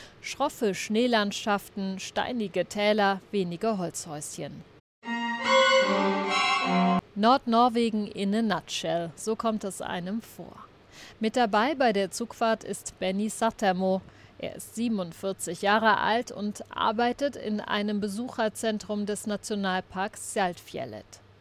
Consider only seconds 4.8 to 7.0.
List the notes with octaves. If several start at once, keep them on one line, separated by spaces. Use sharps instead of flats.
A#3 A#5
C5 B5 C#6 F#6
G3 G#3 D4 G4
F#5 G5 C6 C#6 E6 F6
F#3 A#3 C4